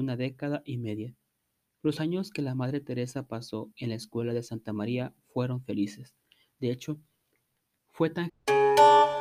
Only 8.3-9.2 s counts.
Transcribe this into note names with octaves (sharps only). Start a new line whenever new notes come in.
C#3
D4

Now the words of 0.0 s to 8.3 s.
una década y media. Los años que la Madre Teresa pasó en la escuela de Santa María fueron felices. De hecho, fue tan